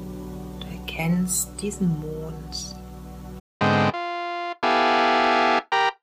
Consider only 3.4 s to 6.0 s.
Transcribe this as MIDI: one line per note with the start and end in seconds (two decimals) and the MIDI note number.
3.61 3.90 44
3.61 3.90 50
3.61 3.90 56
3.61 3.90 59
3.61 3.90 60
3.61 3.90 79
3.93 4.52 65
4.63 5.59 59
4.63 5.59 64
4.63 5.59 67
4.63 5.59 69
4.63 5.59 77
4.63 5.59 80
5.72 5.89 67
5.72 5.89 70
5.72 5.89 79
5.72 5.89 82
5.72 5.89 83